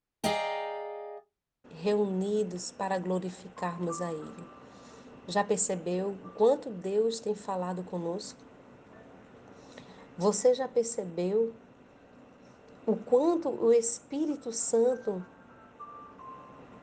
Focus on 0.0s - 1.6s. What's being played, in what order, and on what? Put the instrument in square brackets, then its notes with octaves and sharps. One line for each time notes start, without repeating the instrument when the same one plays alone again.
[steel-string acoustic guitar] G#4 D5 D#5 F5 G5 A#5